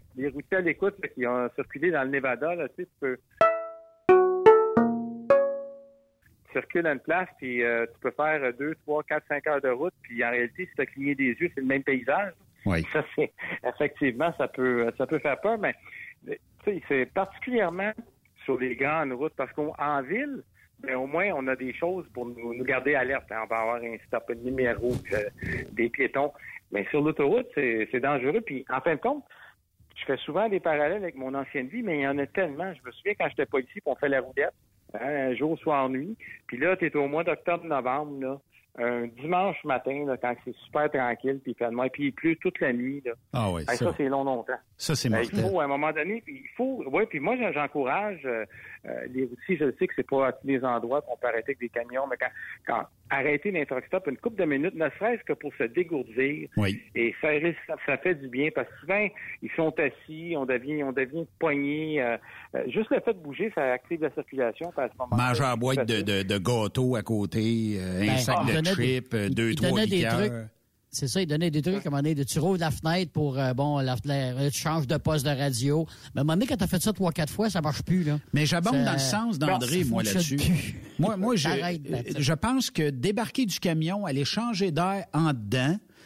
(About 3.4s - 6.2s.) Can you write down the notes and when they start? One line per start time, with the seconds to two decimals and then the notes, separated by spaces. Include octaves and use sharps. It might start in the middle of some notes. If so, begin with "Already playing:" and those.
3.41 E5
4.09 F#4
4.46 A4
4.77 A#3
5.30 C#5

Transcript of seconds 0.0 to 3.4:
les routiers à l'écoute qui ont circulé dans le Nevada, là, tu sais, tu peux